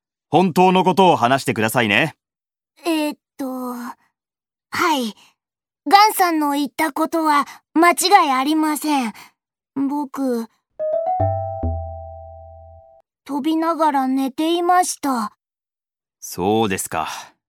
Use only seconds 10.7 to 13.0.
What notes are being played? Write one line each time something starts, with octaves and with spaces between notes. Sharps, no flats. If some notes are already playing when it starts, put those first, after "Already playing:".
D#5
E5
F#5
G2 E5 G5
E2